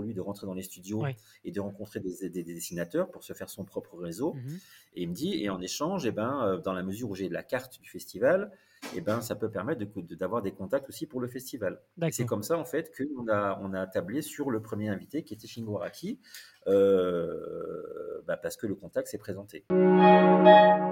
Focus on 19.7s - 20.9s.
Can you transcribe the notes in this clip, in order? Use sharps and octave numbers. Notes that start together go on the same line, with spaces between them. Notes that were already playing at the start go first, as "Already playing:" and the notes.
Already playing: D#3 F#3 C#4
D#5 G#5
D#5 G#5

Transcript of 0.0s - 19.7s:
lui de rentrer dans les studios et de rencontrer des, dessinateurs pour se faire son propre réseau. Mhm. Et il me dit, et en échange, eh ben, euh, dans la mesure où j'ai la carte du festival, eh ben, ça peut permettre d'avoir des contacts aussi pour le festival. C'est comme ça, en fait, qu'on a, on a tablé sur le premier invité qui était Shingo Araki, euh, bah, parce que le contact s'est présenté.